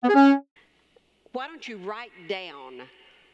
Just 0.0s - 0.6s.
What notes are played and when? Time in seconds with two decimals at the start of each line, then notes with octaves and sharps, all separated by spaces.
0.03 B3
0.08 G#4
0.14 C#4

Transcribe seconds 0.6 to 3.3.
Why don't you write down